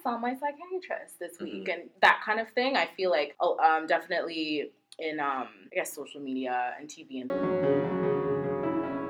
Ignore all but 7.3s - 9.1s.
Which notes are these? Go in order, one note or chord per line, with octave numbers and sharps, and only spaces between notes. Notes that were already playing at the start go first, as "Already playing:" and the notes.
Already playing: F#3 C#4
F#3
C#3
F#3
C#3
C#3
C#3
E4
C#4